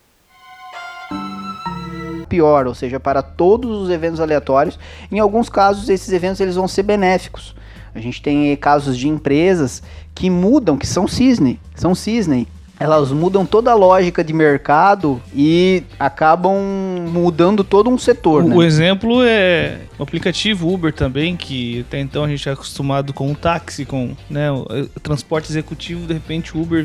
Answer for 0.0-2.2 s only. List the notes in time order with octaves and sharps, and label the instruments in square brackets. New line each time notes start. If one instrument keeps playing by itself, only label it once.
[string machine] F#5 C6
[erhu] F5
[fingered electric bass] D2 G2 [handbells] D4 [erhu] E6
[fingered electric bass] C#2 D#3 F3 [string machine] E4 A#4 B6 [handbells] A#5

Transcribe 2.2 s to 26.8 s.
pior, ou seja, para todos os eventos aleatórios. Em alguns casos, esses eventos eles vão ser benéficos. A gente tem casos de empresas que mudam, que são cisne, são cisne, elas mudam toda a lógica de mercado e acabam mudando todo um setor. O, né? o exemplo é o aplicativo Uber também, que até então a gente é acostumado com o táxi, com né, o, o transporte executivo, de repente o Uber